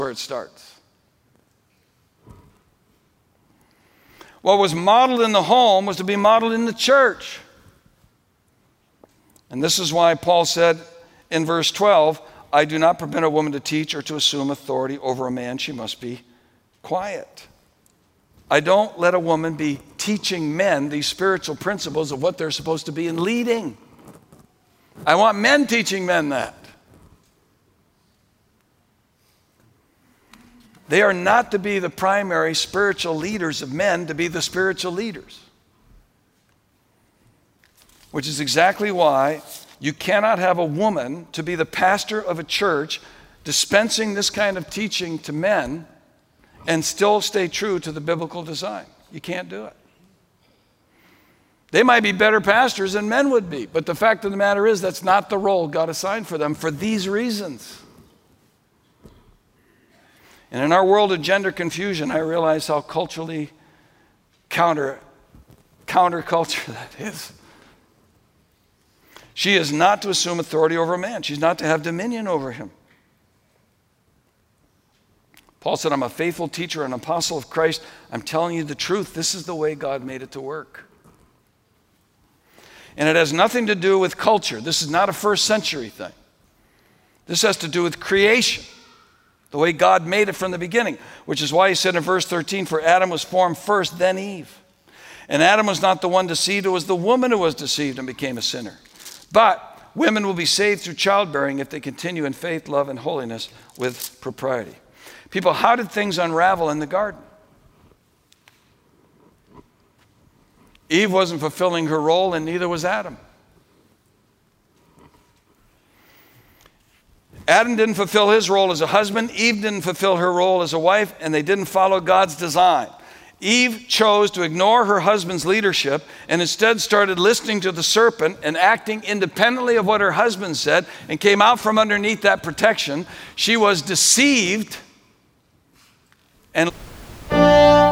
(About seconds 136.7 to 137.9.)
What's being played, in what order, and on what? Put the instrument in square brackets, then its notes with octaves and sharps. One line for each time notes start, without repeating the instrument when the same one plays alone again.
[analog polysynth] A#1 [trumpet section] D4 [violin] D5 G5